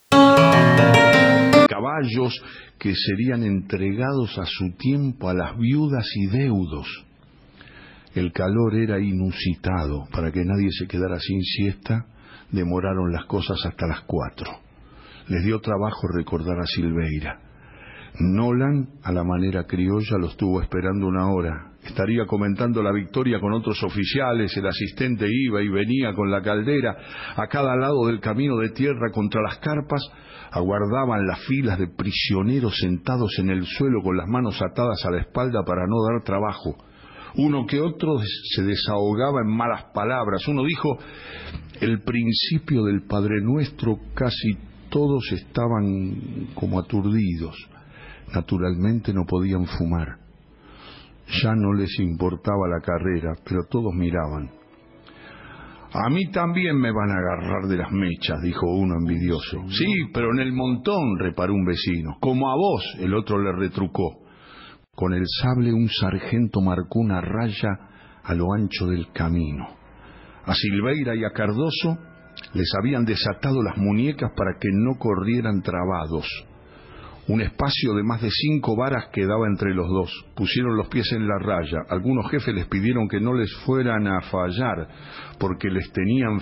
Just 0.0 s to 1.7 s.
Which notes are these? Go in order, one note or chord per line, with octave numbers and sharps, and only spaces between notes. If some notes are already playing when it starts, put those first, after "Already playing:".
C#4
E3
B2
A#2
A#4
C4
D4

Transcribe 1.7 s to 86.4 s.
caballos que serían entregados a su tiempo a las viudas y deudos. El calor era inusitado. Para que nadie se quedara sin siesta, demoraron las cosas hasta las cuatro. Les dio trabajo recordar a Silveira. Nolan, a la manera criolla, lo estuvo esperando una hora. Estaría comentando la victoria con otros oficiales, el asistente iba y venía con la caldera. A cada lado del camino de tierra contra las carpas aguardaban las filas de prisioneros sentados en el suelo con las manos atadas a la espalda para no dar trabajo. Uno que otro se desahogaba en malas palabras. Uno dijo, el principio del Padre Nuestro casi todos estaban como aturdidos. Naturalmente no podían fumar. Ya no les importaba la carrera, pero todos miraban. A mí también me van a agarrar de las mechas, dijo uno envidioso. Sí, pero en el montón, reparó un vecino. Como a vos, el otro le retrucó. Con el sable un sargento marcó una raya a lo ancho del camino. A Silveira y a Cardoso les habían desatado las muñecas para que no corrieran trabados. Un espacio de más de cinco varas quedaba entre los dos. Pusieron los pies en la raya. Algunos jefes les pidieron que no les fueran a fallar porque les tenían